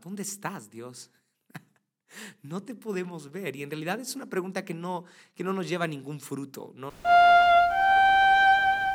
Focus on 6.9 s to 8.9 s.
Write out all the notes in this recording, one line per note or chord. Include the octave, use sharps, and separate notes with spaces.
F5
G5